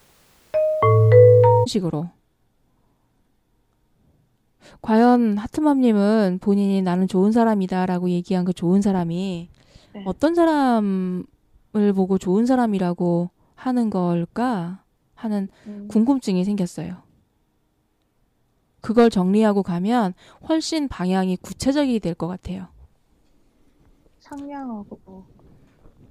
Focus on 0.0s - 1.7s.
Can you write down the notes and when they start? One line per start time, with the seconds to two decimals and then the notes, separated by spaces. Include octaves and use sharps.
0.54 D#5
0.83 A2
1.12 B4
1.44 A#5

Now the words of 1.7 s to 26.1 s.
식으로. 과연 하트맘님은 본인이 나는 좋은 사람이다라고 얘기한 그 좋은 사람이 네. 어떤 사람을 보고 좋은 사람이라고 하는 걸까 하는 음, 궁금증이 생겼어요. 그걸 정리하고 가면 훨씬 방향이 구체적이 될것 같아요. 상냥하고